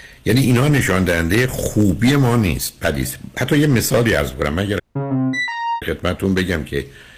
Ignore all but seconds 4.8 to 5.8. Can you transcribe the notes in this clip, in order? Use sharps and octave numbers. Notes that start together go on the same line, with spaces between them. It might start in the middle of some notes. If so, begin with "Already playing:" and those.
C#3
C3
B6
A#5